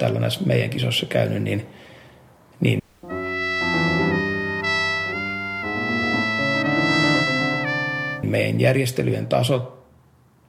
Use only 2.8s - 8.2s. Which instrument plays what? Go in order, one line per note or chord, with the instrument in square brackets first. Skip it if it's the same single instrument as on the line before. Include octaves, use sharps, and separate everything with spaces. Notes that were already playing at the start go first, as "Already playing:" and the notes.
[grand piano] F3
[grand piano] F#2 F#3 [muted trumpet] E5
[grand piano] F2 F3
E2 E3
F#2 F#3
G2 G3
[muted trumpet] D#5
E5
[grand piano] F#3
[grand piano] G2 G3 [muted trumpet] F5
[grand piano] G#2 G#3 [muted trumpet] E5
[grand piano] A#2 A#3
A#2 A#3
G#2 G#3
A2 A3
C#3 C#4
D#4
[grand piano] D3 D4 [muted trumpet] E5
[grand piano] E3 E4
D#3 D#4
D3 D4
C3 C4
C3 C4
D3 D4
C3 C4
[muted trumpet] D5